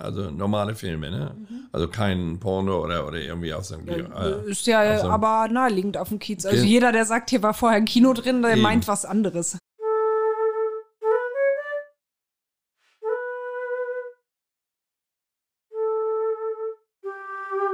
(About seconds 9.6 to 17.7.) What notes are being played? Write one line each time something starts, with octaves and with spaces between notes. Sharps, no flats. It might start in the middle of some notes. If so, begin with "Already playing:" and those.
A4
A4
B4
C#5
D5
A4
B4
A4
G4